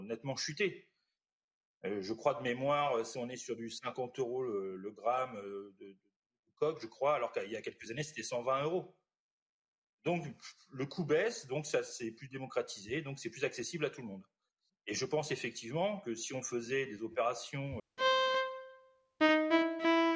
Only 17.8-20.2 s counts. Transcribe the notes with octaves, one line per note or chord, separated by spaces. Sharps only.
C5
D#4
E4
E4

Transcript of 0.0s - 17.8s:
nettement chuté. Euh, je crois de mémoire, si on est sur du 50 euros le, gramme de, de, coque, je crois, alors qu'il y a quelques années, c'était 120 euros. Donc le coût baisse, donc ça s'est plus démocratisé, donc c'est plus accessible à tout le monde. Et je pense effectivement que si on faisait des opérations